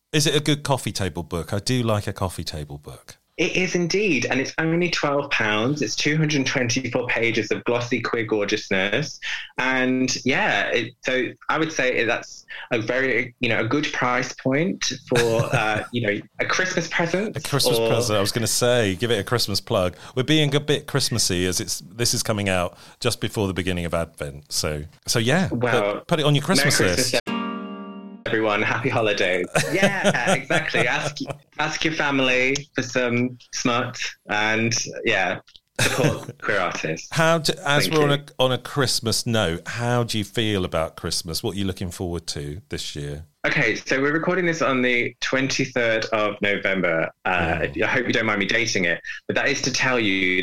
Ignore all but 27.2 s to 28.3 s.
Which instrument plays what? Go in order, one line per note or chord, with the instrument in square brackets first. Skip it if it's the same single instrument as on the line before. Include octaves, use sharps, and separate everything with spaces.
[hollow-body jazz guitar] G3 G#3 C#4 [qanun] A#3